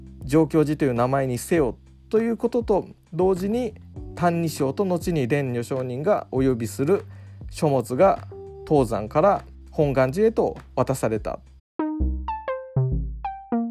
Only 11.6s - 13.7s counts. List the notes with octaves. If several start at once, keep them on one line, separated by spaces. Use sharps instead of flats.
D#4
C2
A5
C5
C3
A1
G5
A#3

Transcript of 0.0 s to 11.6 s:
上京寺という名前にせよということと同時に「歎異抄」と後に蓮如上人がお呼びする書物が東山から本願寺へと渡された